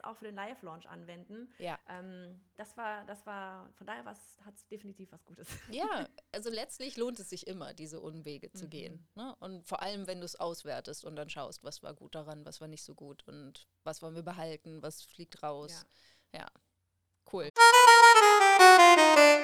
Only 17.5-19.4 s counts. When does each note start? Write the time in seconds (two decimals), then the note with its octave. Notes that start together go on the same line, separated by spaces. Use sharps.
17.59 A#4
17.73 B4
17.87 A#4
18.02 A#4
18.15 A4
18.21 G#4
18.40 G4
18.59 F#4
18.78 F4
18.97 D#4
19.16 D4